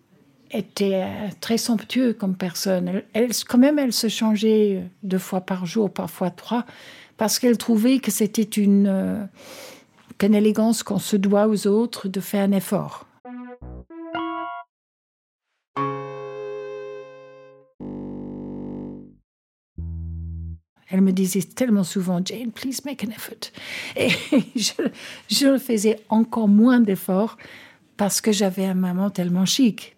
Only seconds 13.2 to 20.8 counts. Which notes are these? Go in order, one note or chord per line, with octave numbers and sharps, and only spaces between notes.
B3
B1
E4
F5 B5 C#6
C#3 G#4 C5 C#6
G1
E2